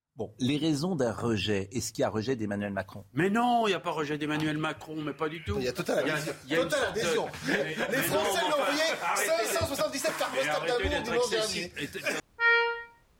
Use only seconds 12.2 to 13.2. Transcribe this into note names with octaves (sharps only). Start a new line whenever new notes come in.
A#4